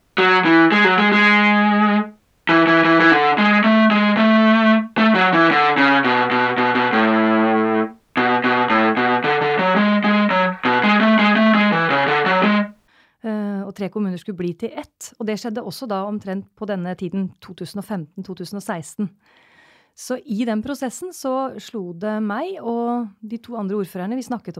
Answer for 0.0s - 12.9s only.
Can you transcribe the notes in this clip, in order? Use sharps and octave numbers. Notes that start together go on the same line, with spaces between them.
F#3
E3
G#3
F#3
G#3
G#3
E3
E3
E3
E3
D3
G#3
A3
G#3
A3
A3
F#3
E3
D3
C#3
B2
B2
B2
B2
A2
B2
B2
A2
B2
D3
D3
F#3
G#3
G#3
F#3
B2
G#3
A3
G#3
A3
G#3
E3
C#3
D3
F#3
G#3